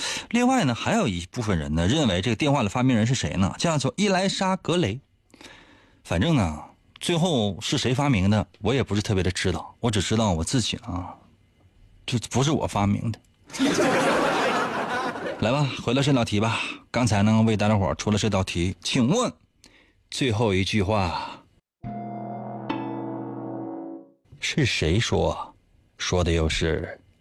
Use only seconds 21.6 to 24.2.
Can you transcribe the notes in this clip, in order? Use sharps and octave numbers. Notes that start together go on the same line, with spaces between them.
C2 B2 E3 F#3 G#3 A3 F5
D#3 C#4 E4 A5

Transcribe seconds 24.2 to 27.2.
是谁说？说的又是